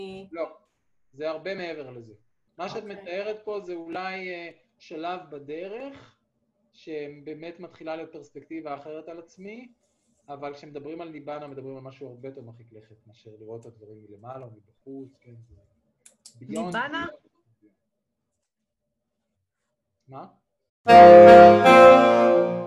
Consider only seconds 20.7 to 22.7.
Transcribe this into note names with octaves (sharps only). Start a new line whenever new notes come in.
G#2 F3 A#3
A#3
A#2 F3 C4